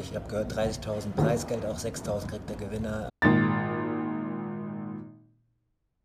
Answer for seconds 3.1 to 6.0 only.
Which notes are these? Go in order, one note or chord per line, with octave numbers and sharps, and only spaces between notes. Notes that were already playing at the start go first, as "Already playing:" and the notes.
G#1 A#2 A6